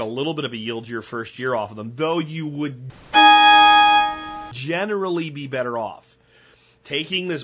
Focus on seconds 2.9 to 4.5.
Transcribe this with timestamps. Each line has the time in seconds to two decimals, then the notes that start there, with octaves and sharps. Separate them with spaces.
3.14 D#4 G#5